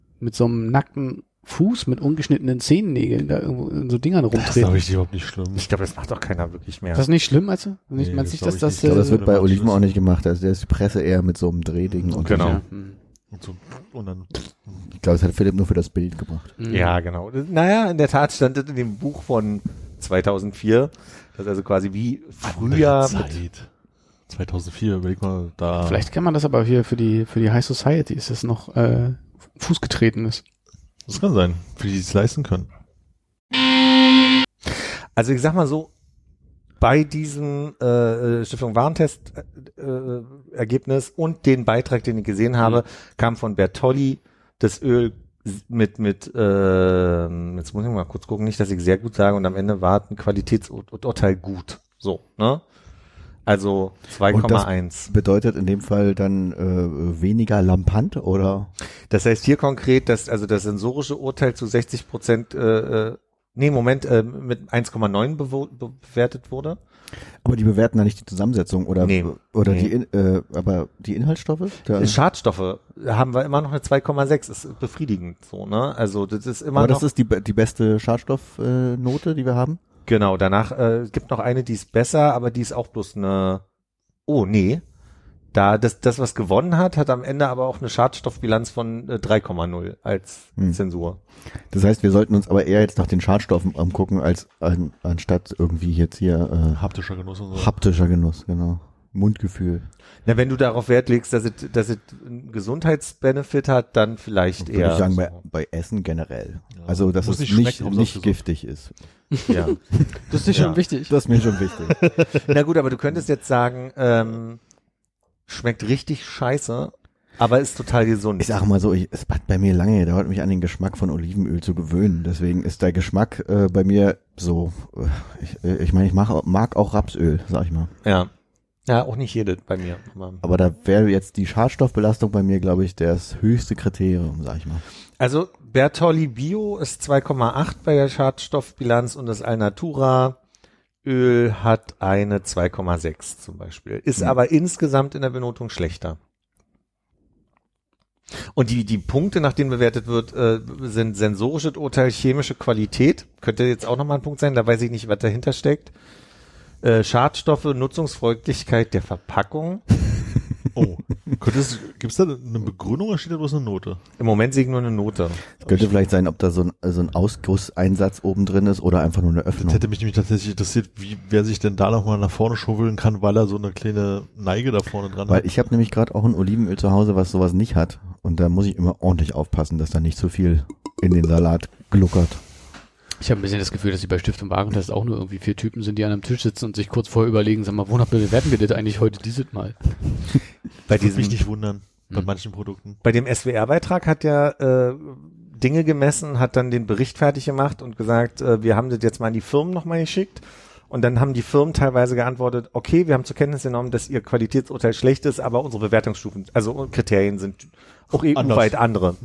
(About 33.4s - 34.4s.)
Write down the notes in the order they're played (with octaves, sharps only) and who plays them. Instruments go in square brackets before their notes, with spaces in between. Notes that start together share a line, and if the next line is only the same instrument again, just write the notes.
[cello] C4 [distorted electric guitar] A#4 C5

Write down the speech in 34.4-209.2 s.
Also ich sag mal so, bei diesem äh, äh, Stiftung Warentest äh, äh, Ergebnis und den Beitrag, den ich gesehen habe, kam von Bertolli das Öl mit mit äh, jetzt muss ich mal kurz gucken, nicht, dass ich sehr gut sage und am Ende war ein Qualitätsurteil gut. So, ne? Also 2,1. Bedeutet in dem Fall dann äh, weniger lampant oder? Das heißt hier konkret, dass also das sensorische Urteil zu 60 Prozent, äh, äh, nee, Moment, äh, mit 1,9 bewo- bewertet wurde. Aber die bewerten da nicht die Zusammensetzung oder Nee. oder Nee. die in, äh, aber die Inhaltsstoffe? Da, Schadstoffe haben wir immer noch eine 2,6, ist befriedigend so, ne? Also das ist immer aber noch, das ist die be- die beste Schadstoffnote, äh, Note, die wir haben. Genau, danach äh, es gibt noch eine, die ist besser, aber die ist auch bloß eine, oh nee, da das, das was gewonnen hat, hat am Ende aber auch eine Schadstoffbilanz von äh, 3,0 als Hm. Zensur. Das heißt, wir sollten uns aber eher jetzt nach den Schadstoffen angucken, als an, anstatt irgendwie jetzt hier Haptischer Genuss und äh, so. haptischer Genuss, genau. Mundgefühl. Na, wenn du darauf Wert legst, dass es, dass es einen Gesundheitsbenefit hat, dann vielleicht Würde eher. ich sagen, bei, so. bei Essen generell. Ja. Also, dass Muss es nicht nicht, giftig ist. ja. Das ist dir Ja. schon wichtig. Das ist mir schon wichtig. Na gut, aber du könntest jetzt sagen, ähm, schmeckt richtig scheiße, aber ist total gesund. Ich sage mal so, ich, es hat bei mir lange gedauert, mich an den Geschmack von Olivenöl zu gewöhnen. Deswegen ist der Geschmack äh, bei mir so. Äh, ich äh, ich meine, ich mag, mag auch Rapsöl, sag ich mal. ja. Ja, auch nicht jede bei mir. Aber- da wäre jetzt die Schadstoffbelastung bei mir, glaube ich, das höchste Kriterium, sag ich mal. Also Bertolli Bio ist 2,8 bei der Schadstoffbilanz und das Alnatura Öl hat eine 2,6 zum Beispiel. Ist Hm. aber insgesamt in der Benotung schlechter. Und die, die Punkte, nach denen bewertet wird, äh, sind sensorisches Urteil, chemische Qualität. Könnte jetzt auch nochmal ein Punkt sein, da weiß ich nicht, was dahinter steckt. Äh, Schadstoffe, Nutzungsfreundlichkeit der Verpackung. Oh. Könnte es, gibt's da eine Begründung oder steht da bloß eine Note? Im Moment sehe ich nur eine Note. Es könnte vielleicht sein, ob da so ein, so ein Ausgusseinsatz oben drin ist oder einfach nur eine Das Öffnung. hätte mich nämlich tatsächlich interessiert, wie, wer sich denn da nochmal nach vorne schaufeln kann, weil er so eine kleine Neige da vorne dran Weil hat. ich habe nämlich gerade auch ein Olivenöl zu Hause, was sowas nicht hat. Und da muss ich immer ordentlich aufpassen, dass da nicht zu viel in den Salat gluckert. Ich habe ein bisschen das Gefühl, dass sie bei Stiftung Warentest auch nur irgendwie vier Typen sind, die an einem Tisch sitzen und sich kurz vorher überlegen, sag mal, wonach bewerten wir das eigentlich heute dieses Mal? Bei Würde mich diesem, nicht wundern, bei Hm. manchen Produkten. bei dem SWR-Beitrag hat ja äh, Dinge gemessen, hat dann den Bericht fertig gemacht und gesagt, äh, wir haben das jetzt mal an die Firmen nochmal geschickt. Und dann haben die Firmen teilweise geantwortet, okay, wir haben zur Kenntnis genommen, dass ihr Qualitätsurteil schlecht ist, aber unsere Bewertungsstufen, also Kriterien sind auch EU-weit andere.